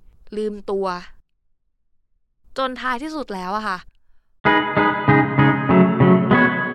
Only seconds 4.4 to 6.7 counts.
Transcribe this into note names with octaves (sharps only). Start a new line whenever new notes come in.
G#3 D#4 G#4 B4
G#3 D#4 G#4 B4
C#3 G#3 D#4 G#4
C#3 G#3 D#4 G#4
C#3 F#3 A3
C#3 F#3 A3
G#3 B3 F#4 C#5